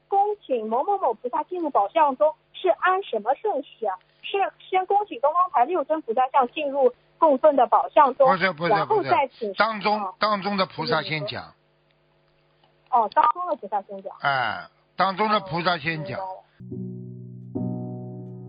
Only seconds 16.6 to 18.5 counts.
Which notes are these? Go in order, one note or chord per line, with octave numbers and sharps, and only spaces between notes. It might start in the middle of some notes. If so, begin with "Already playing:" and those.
Already playing: B2 F#3
B2 F#3
B2 F#3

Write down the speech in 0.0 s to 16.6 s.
恭请某某某菩萨进入宝像中，是按什么顺序啊？是先恭请东方台六尊菩萨像进入供奉的宝像中，不是不是然后不是再请当中哦当中的菩萨先讲，哦，当中的菩萨先讲。哎，当中的菩萨先讲